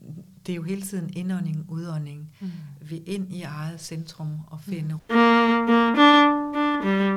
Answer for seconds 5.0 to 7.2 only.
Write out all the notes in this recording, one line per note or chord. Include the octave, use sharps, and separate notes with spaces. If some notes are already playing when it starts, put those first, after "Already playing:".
A#3
A#3
D4
D4
G3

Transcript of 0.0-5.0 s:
det er jo hele tiden indånding, udånding. Mm. Vi ind i eget centrum og finde mm.